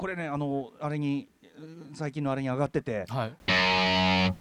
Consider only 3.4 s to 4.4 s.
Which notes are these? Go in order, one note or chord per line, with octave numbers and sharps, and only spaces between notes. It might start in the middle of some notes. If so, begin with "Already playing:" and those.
F#2